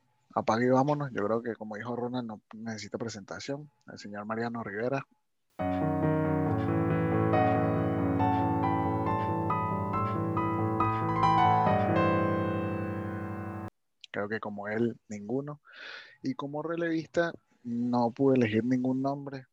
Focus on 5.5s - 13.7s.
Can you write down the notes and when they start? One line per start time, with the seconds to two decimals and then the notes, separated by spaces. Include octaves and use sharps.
5.59 F#2 D#5 F#5
5.81 D#3
6.03 D#3
6.25 F#2
6.46 A2
6.68 E3
6.90 E3
7.12 A2
7.33 F#2 D#5 F#5
7.55 E3
7.76 E3
7.98 F#2
8.19 A2 F#5 A5
8.41 E3
8.63 E3 G5 B5
8.85 A2
9.06 G2 A5 C6
9.29 E3
9.50 E3 B5 D#6
9.71 G2
9.93 A2 C6 E6
10.15 E3
10.37 E3 B5 D#6
10.58 A2
10.80 A2 B5 D#6
11.01 E3
11.09 B5
11.16 C6
11.23 E3 G5 B5
11.38 F#5 A5
11.45 A2
11.66 G2 D#5 F#5
11.88 E3
11.96 C5